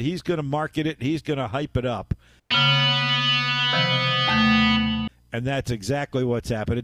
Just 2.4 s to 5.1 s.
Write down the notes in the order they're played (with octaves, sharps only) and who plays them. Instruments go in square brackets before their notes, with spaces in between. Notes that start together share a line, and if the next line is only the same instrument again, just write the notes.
[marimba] C#3 A#3 [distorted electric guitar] B3
[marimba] C3 D#3 F3
D#2 A3 G6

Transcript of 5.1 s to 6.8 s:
And that's exactly what's happening.